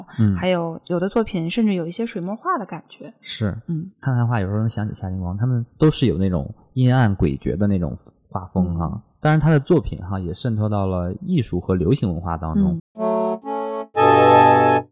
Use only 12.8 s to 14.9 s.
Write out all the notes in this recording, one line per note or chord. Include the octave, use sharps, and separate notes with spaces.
F#3 A3
A3 C#4
G2 B2 A4 D#5 G#5 A5